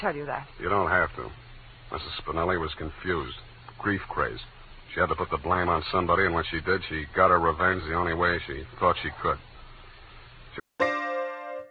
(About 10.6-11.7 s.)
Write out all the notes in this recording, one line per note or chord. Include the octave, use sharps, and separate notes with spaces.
D4 C5 F5 D6 A#6 C7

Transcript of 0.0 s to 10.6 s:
tell you that. You don't have to. Mrs. Spinelli was confused, grief crazed. She had to put the blame on somebody, and when she did, she got her revenge the only way she thought she could. She